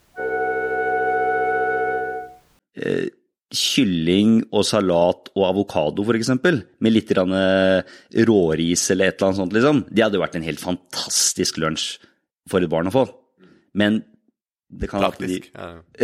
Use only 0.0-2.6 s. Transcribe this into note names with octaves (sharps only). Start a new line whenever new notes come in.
C2 A4 F#5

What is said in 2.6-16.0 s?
eh, kylling og salat og avokado, f.eks., med litt eh, råris eller et eller annet sånt, liksom, det hadde jo vært en helt fantastisk lunsj for et barn å få. Men det kan Praktisk. Ja.